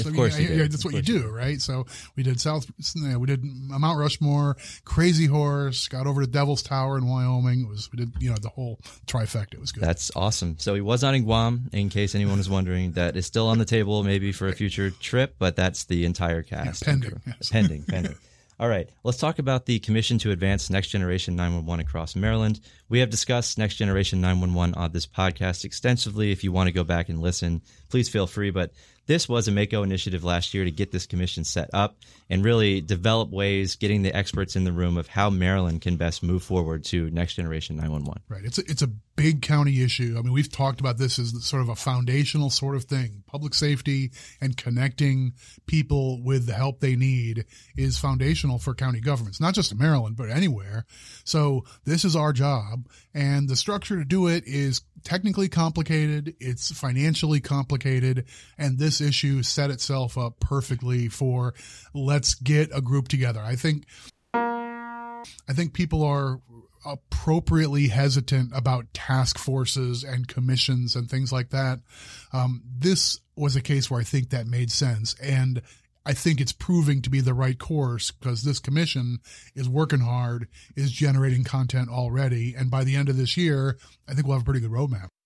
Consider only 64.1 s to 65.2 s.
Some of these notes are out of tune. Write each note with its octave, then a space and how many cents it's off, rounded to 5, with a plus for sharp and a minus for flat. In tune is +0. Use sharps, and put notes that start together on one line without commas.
A#3 +20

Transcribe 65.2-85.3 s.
I think people are appropriately hesitant about task forces and commissions and things like that. Um, this was a case where I think that made sense. And I think it's proving to be the right course because this commission is working hard, is generating content already. And by the end of this year, I think we'll have a pretty good roadmap.